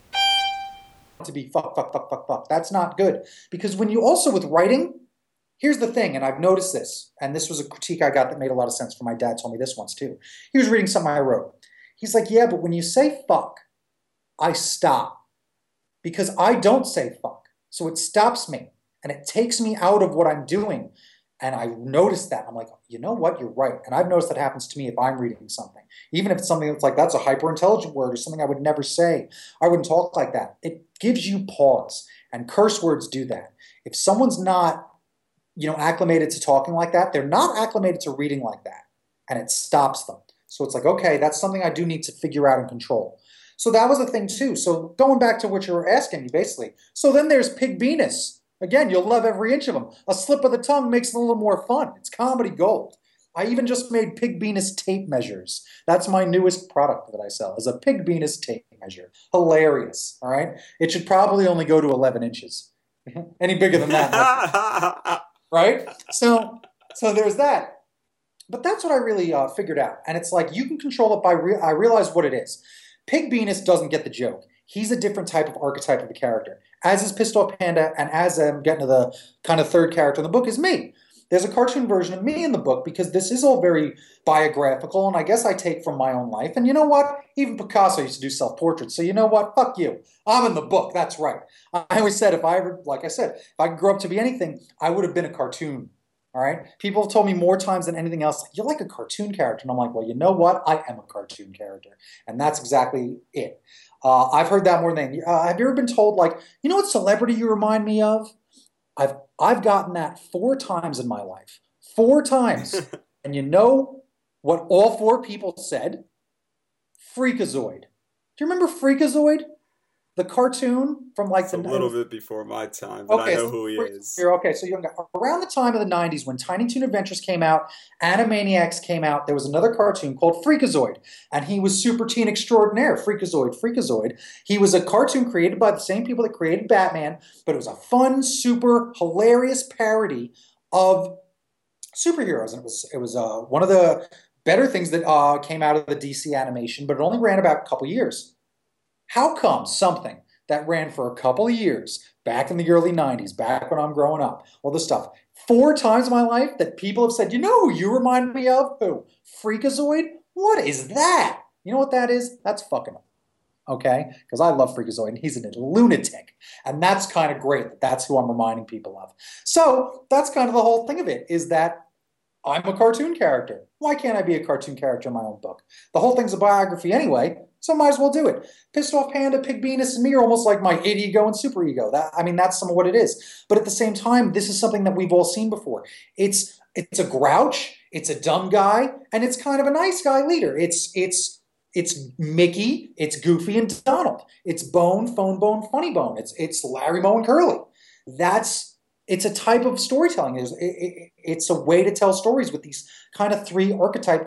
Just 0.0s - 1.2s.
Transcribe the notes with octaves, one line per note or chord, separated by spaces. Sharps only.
G5